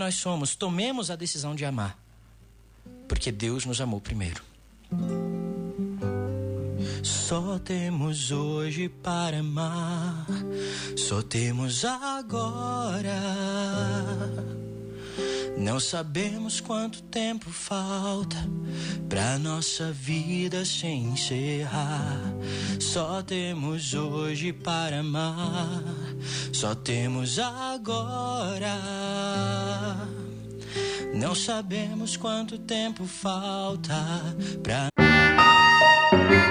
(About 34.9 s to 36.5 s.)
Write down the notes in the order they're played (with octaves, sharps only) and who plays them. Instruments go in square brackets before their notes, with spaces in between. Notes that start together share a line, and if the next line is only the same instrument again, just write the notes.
[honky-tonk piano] D#2 [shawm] D4
[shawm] A#5 [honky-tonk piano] D#6
[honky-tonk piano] D#5
F#2
[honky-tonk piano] G2 C7 [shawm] F4